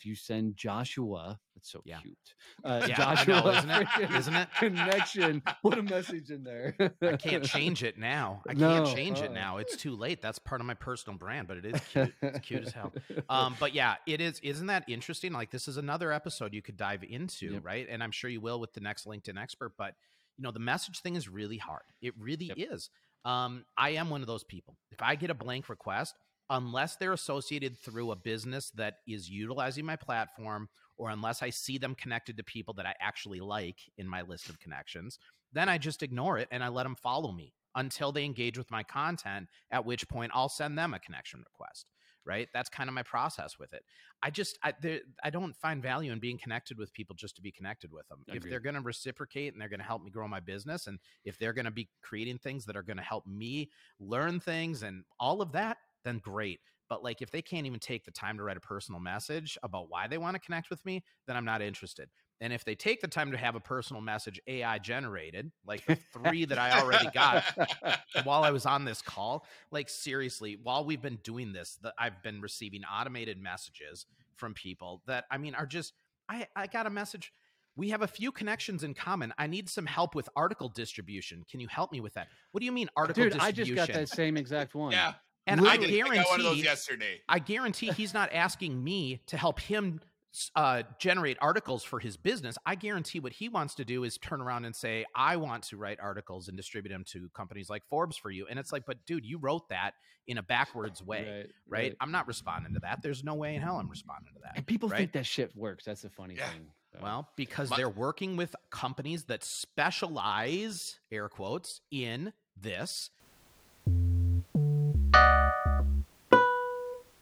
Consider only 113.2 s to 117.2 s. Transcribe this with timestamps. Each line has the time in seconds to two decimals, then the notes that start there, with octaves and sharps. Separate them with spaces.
113.87 F2
114.55 D3
114.94 C#2
115.14 D5 D#5 F#5
115.66 C#2
116.33 B4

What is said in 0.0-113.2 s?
if you send Joshua, that's so Yeah. cute. Uh, Joshua, know, isn't it? Isn't it? Connection. Put a message in there. I can't change it now. I No, can't change it uh-uh. now. It's too late. That's part of my personal brand, but it is cute. It's cute as hell. Um, but yeah, it is. Isn't that interesting? Like this is another episode you could dive into, Yep. right? And I'm sure you will with the next LinkedIn expert. But you know, the message thing is really hard. It really Yep. is. Um, I am one of those people. If I get a blank request, unless they're associated through a business that is utilizing my platform, or unless I see them connected to people that I actually like in my list of connections, then I just ignore it and I let them follow me until they engage with my content, at which point I'll send them a connection request. Right. That's kind of my process with it. I just, I, there, I don't find value in being connected with people just to be connected with them. If they're going to reciprocate and they're going to help me grow my business, and if they're going to be creating things that are going to help me learn things and all of that, then great. But like if they can't even take the time to write a personal message about why they want to connect with me, then I'm not interested. And if they take the time to have a personal message AI generated, like the three that I already got while I was on this call, like seriously, while we've been doing this, that I've been receiving automated messages from people that I mean are just I I got a message we have a few connections in common. I need some help with article distribution. Can you help me with that? What do you mean article Dude, I distribution? just got that same exact one. Yeah, and I I, did, I got one of those guarantee yesterday. I guarantee he's not asking me to help him uh, generate articles for his business. I guarantee what he wants to do is turn around and say, I want to write articles and distribute them to companies like Forbes for you. And it's like, but dude, you wrote that in a backwards way, right? I'm not responding to that. There's no way in hell I'm responding to that. And people right? think that shit works. That's the funny Yeah. thing. So, Well, because My- they're working with companies that specialize, air quotes, in this.